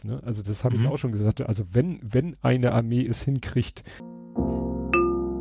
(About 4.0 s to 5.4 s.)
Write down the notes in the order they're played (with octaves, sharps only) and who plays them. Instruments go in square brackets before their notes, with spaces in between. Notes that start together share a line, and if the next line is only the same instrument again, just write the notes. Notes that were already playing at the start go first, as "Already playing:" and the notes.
Already playing: [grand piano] F3 A#3
C2 C3 F3 A#3
[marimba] F4